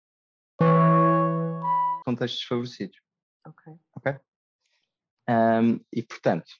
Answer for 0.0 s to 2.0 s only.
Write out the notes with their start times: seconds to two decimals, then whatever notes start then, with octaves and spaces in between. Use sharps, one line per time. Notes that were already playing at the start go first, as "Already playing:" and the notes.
0.61 E3 C#5
1.63 B5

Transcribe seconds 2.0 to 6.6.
contextos desfavorecidos. Ok. Ok? Um, e, portanto,